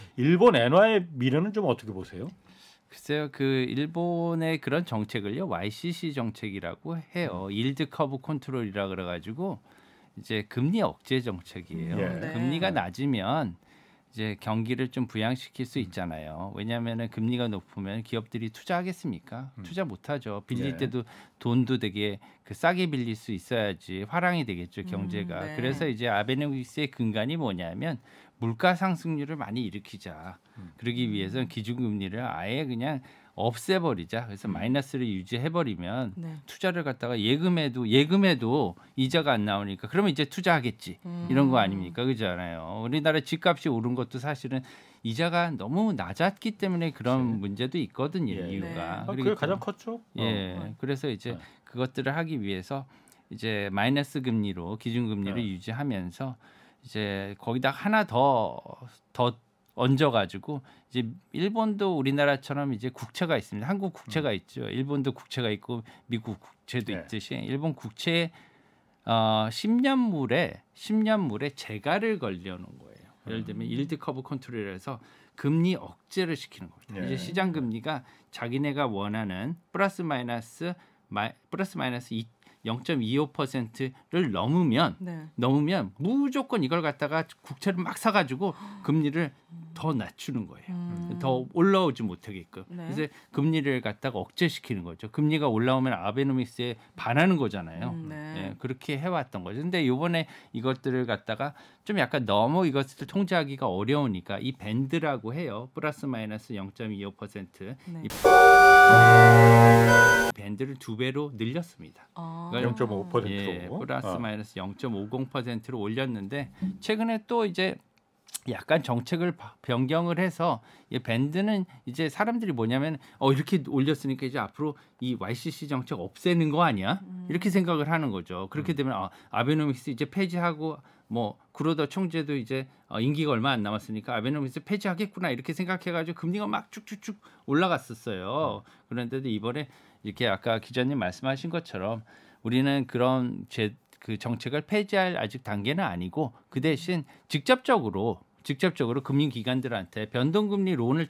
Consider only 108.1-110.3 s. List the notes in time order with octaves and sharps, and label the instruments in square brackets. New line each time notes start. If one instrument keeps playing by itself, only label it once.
[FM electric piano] G4 A#4 C#5 [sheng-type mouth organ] F#5 D6
[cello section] A#2
[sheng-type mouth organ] B4 G6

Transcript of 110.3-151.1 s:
밴드를 두 배로 늘렸습니다. 아. 0.5%. 예, 플러스 어. 마이너스 0.50%로 올렸는데 최근에 또 이제 약간 정책을 바- 변경을 해서 이 밴드는 이제 사람들이 뭐냐면 어 이렇게 올렸으니까 이제 앞으로 이 YCC 정책 없애는 거 아니야? 이렇게 생각을 하는 거죠. 그렇게 되면 아, 아베노믹스 이제 폐지하고 뭐 구로더 총재도 이제 어, 임기가 얼마 안 남았으니까 아베노믹스 폐지하겠구나 이렇게 생각해가지고 금리가 막 쭉쭉쭉 올라갔었어요. 그런데도 이번에 이렇게 아까 기자님 말씀하신 것처럼 우리는 그런 제그 정책을 폐지할 아직 단계는 아니고 그 대신 직접적으로 직접적으로 금융기관들한테 변동금리 론을